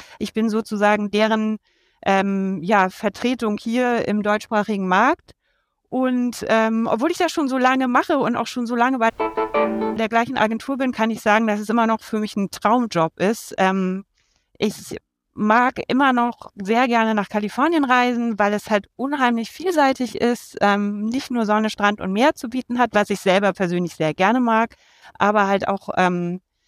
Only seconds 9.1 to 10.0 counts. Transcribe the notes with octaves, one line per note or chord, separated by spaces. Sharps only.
E4 A4
E4 A4
A2 G3 A4 D5
A4